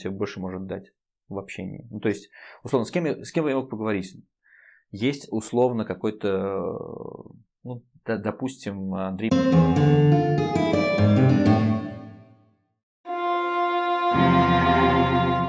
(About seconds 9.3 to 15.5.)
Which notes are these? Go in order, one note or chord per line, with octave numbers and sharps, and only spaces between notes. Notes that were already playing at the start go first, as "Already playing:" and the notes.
C4
E2
D3
F4
G#4
E4
D5
G#2
C3
D4
A2
F4
E2 C3 F3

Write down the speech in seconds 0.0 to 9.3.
себе больше может дать в общении. Ну, то есть, условно, с кем я, с кем я мог поговорить? Есть условно какой-то, ну, да, допустим, Андрей